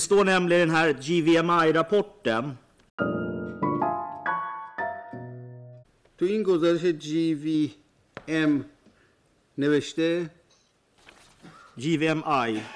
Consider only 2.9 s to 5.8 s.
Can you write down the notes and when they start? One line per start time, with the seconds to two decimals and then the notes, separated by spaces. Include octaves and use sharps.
2.99 F1 G2 A#2 D#6 F6
3.61 G1 D2 A#2 F4 B5 C#6
3.81 E5 F5 G#5 A5 C6 D#6
4.26 A5 B5 C#6 F#6 G#6
4.78 E5 F5 A#5 A6
5.13 B2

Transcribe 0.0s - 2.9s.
står nämligen i den här GVMI-rapporten